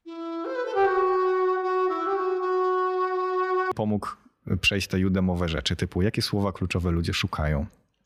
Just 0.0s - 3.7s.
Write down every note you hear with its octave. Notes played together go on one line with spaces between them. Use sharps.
E4
C5
B4
A4
G4
F#4
F#4
E4
G4
F#4
F#4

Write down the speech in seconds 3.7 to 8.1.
pomógł przejść te judemowe rzeczy, typu jakie słowa kluczowe ludzie szukają,